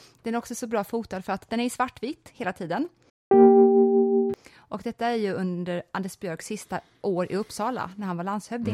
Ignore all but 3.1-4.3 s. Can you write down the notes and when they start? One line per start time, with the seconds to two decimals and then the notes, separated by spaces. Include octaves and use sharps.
3.31 A#3 G4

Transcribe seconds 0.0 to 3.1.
Den är också så bra fotad för att den är i svartvitt hela tiden.